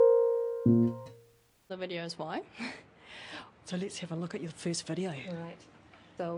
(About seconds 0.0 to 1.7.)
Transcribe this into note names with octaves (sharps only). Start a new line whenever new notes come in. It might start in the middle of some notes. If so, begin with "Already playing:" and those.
Already playing: A#4 C5
A#2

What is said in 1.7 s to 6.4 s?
the videos why. so let's have a look at your first video. Right. So